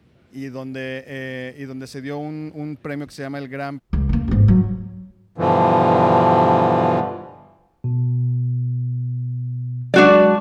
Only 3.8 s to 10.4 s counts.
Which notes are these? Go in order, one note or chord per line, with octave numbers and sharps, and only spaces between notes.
C#2
A#3 C4
G1 G#2
F#3
G2 B2 D3 E3 F3
B2
F#3 G#3 D4 F#4 D5